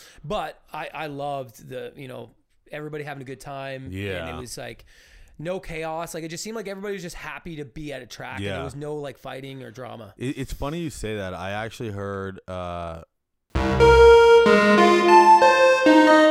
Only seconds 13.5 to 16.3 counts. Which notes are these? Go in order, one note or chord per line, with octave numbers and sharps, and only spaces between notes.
C2
A#4
G#3
F4
A5
C5
D#4
D#5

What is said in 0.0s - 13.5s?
But I I loved the you know everybody having a good time. Yeah. and it was like no chaos. Like it just seemed like everybody was just happy to be at a track, and there was no like fighting or drama. It, it's funny you say that. I actually heard uh,